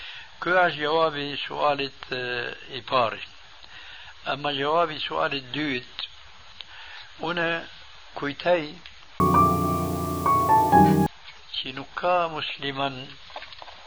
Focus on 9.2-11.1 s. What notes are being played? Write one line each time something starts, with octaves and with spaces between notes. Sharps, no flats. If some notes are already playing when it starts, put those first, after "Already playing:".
Already playing: F2 D3 F#3 C#6 D6
D6
C#6
A5
F#2 D#3 G3 G#5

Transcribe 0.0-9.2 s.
كواج جوابي سؤالة إباري أما جوابي سؤالة الدويت هنا كويتاي